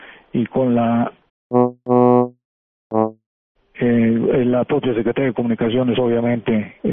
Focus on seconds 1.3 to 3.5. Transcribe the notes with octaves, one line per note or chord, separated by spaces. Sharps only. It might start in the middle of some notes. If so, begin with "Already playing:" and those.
B2
B2
A2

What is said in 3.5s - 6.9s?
eh, la propia Secretaría de Comunicaciones, obviamente,